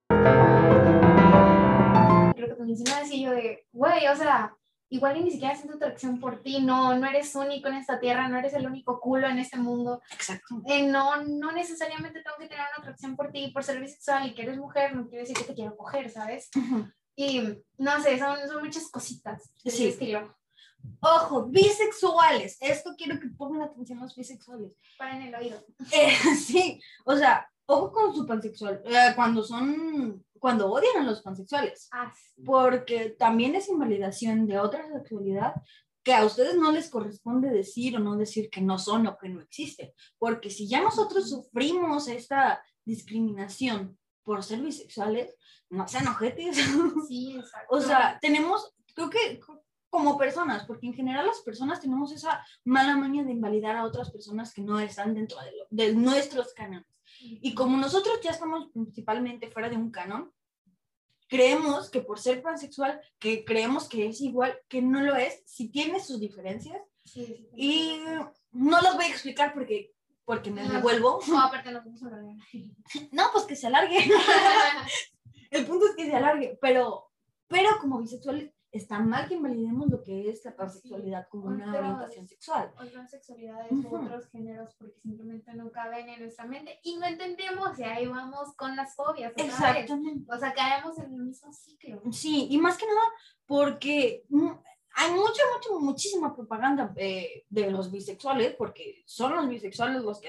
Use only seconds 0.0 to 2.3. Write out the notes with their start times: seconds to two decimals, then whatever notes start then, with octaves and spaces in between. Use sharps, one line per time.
0.10 E1 A#4
0.25 C3
0.41 E2
0.57 E3
0.71 G1 C5
0.87 E3
1.03 F2
1.17 G3
1.33 D2 D5
1.48 E3
1.63 C3
1.79 G3
1.95 A#1 A5
2.09 F3 C6